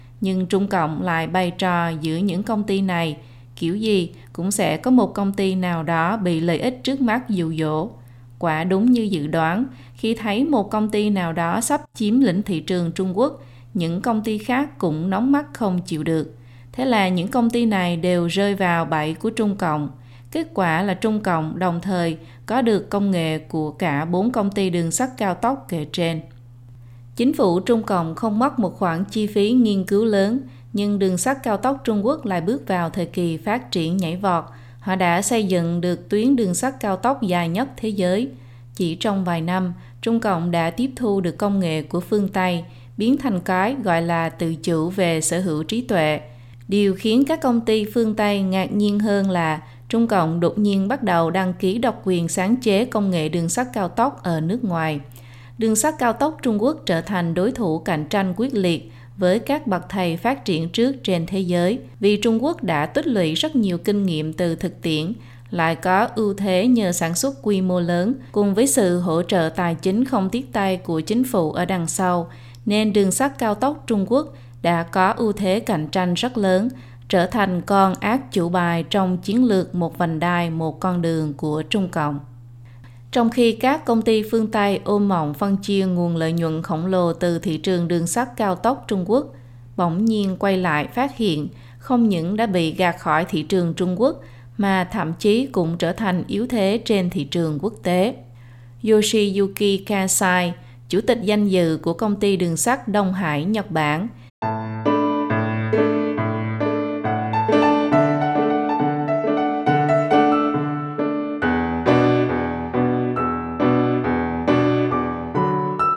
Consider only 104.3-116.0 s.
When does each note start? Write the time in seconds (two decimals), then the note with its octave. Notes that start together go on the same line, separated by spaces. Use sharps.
104.42 A2 A5
104.85 A3 D4 B5
105.30 A2
105.73 A3
105.78 D4
106.18 A2
106.60 D4
106.66 A3
107.04 A2 F#5
107.33 A5
107.48 A3 D4
107.62 A5
107.92 D3 E5
108.21 F#5
108.35 A3 D4
108.50 F#5
108.69 A5
108.79 D3 F#5
109.08 E5
109.24 A3 D4
109.37 F#5
109.66 D3 F#5
109.89 E5
110.11 A3 D4 F#5
110.32 E6
110.54 D3
110.98 A3 D4
111.42 E2 F#6
111.86 B2 B3 D4
112.29 E2
112.73 B2 B3 D4
113.16 E2 E6
113.60 B2 B3 D4
114.04 E2
114.48 B2 B3 D4
114.91 E2 D6
115.35 D3 F#3 B5
115.79 E6